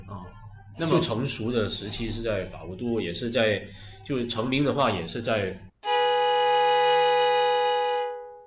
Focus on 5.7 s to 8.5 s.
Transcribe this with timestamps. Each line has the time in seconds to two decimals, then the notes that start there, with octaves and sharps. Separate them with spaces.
5.85 G#4 B4